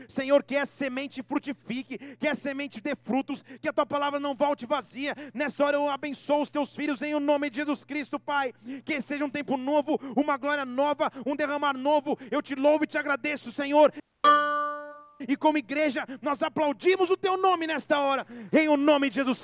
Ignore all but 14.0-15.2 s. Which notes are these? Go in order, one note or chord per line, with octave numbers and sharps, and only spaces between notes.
D4 D6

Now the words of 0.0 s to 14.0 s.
Senhor, que essa semente frutifique, que essa semente dê frutos, que a tua palavra não volte vazia. Nesta hora eu abençoo os teus filhos em o nome de Jesus Cristo, Pai. Que seja um tempo novo, uma glória nova, um derramar novo. Eu te louvo e te agradeço, Senhor.